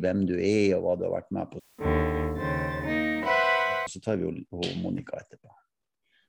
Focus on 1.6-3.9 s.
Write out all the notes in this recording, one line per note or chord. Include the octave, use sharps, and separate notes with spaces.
D#2 D3
D#2 C#3 C5 A6
A#3 D#4
B4 C5 E5 F#5 B5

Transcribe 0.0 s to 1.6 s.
hvem du er og hva du har vært med på.